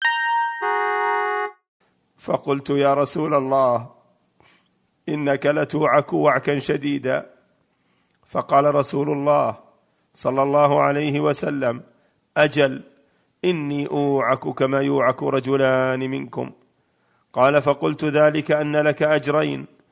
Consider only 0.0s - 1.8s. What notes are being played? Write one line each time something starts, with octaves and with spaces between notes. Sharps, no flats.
A#5 G6
F#4 G#4